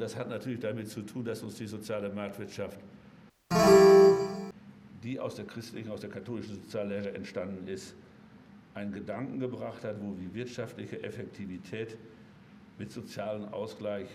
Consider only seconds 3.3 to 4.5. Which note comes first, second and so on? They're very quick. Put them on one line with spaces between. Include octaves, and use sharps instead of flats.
F3 A3 E4 G3 G4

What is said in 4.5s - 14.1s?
die aus der christlichen, aus der katholischen Soziallehre entstanden ist, einen Gedanken gebracht hat, wo wir wirtschaftliche Effektivität mit sozialem Ausgleich